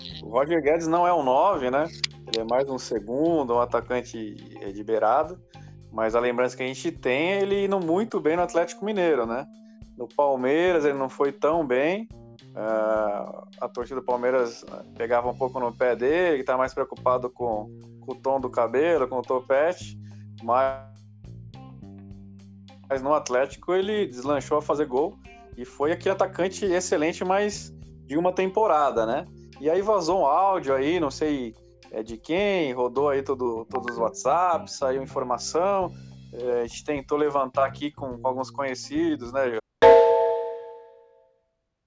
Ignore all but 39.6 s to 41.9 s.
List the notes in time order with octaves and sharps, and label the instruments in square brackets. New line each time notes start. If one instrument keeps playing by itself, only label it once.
[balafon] A#4 C5 E5 A5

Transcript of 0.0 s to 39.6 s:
O Roger Guedes não é um 9, né? Ele é mais um segundo, um atacante de beirado. Mas a lembrança que a gente tem é ele indo muito bem no Atlético Mineiro, né? No Palmeiras ele não foi tão bem. Uh, a torcida do Palmeiras pegava um pouco no pé dele, que tá mais preocupado com, com o tom do cabelo, com o topete. Mas, mas no Atlético ele deslanchou a fazer gol e foi aqui atacante excelente, mas de uma temporada, né? E aí vazou um áudio aí, não sei é de quem, rodou aí todo, todos os WhatsApps, saiu informação. É, a gente tentou levantar aqui com, com, alguns conhecidos, né,